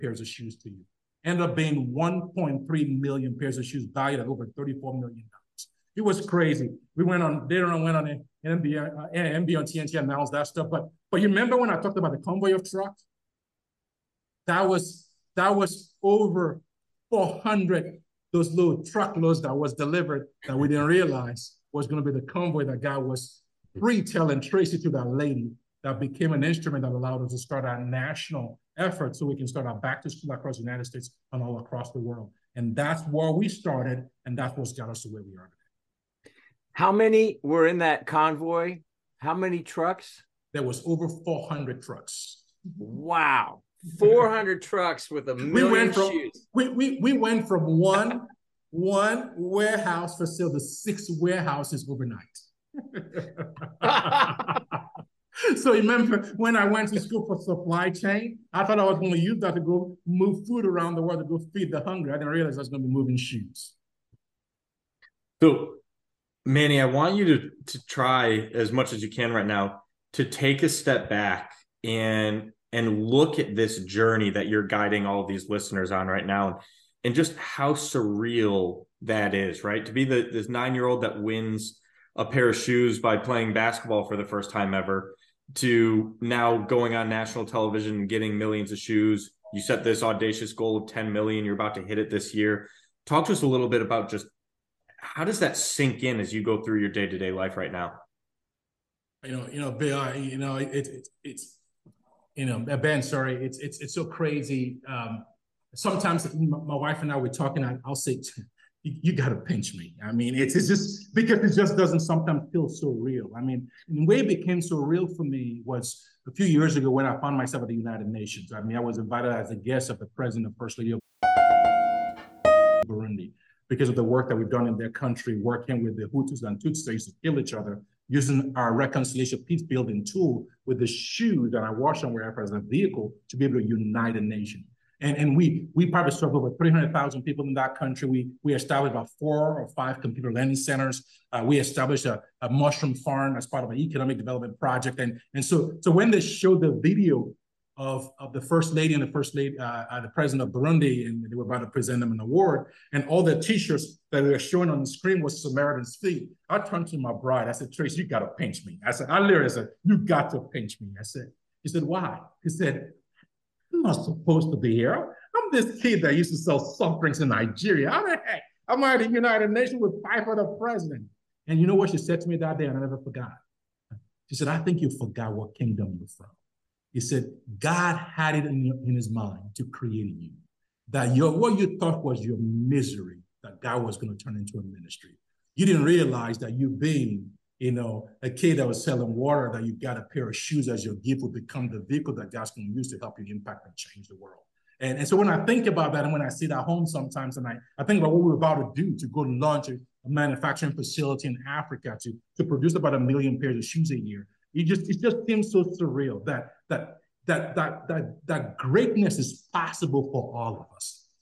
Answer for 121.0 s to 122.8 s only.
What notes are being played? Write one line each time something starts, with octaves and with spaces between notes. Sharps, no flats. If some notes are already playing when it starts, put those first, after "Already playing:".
F#5
F5
F5
F5
D#5